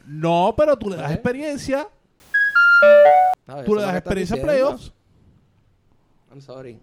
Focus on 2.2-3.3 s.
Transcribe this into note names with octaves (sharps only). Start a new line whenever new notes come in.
G#6
F6
D5
F#5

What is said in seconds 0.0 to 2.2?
no, pero tú le das ¿Eh? experiencia.